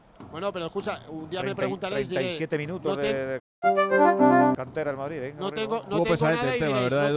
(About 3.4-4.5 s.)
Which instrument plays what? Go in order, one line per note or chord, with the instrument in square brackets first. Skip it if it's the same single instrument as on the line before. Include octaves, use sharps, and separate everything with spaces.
[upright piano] G3 [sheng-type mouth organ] F5
[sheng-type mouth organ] D5
[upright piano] G3 [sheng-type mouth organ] C5
[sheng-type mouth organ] D4
F4
[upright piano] C3 [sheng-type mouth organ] D4
[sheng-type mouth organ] F4
D4